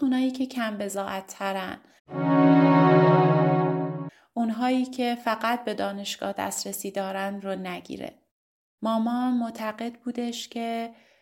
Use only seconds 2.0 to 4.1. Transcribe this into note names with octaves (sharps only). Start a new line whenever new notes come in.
D3 E3 C#4 D#4 F#4